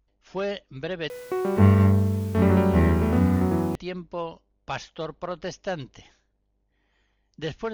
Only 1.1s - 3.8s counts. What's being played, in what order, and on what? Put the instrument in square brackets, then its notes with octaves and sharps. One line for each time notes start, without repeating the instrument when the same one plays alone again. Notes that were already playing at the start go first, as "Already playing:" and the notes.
Already playing: [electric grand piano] B4
F#4
G3
[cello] G2 [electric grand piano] A3
[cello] F#2 [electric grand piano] A3
[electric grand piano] G3
F#3
G3
[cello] E2
[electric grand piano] A3
[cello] F#2 [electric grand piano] B3
[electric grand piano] F#3
E3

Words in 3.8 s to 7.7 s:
tiempo pastor protestante. Después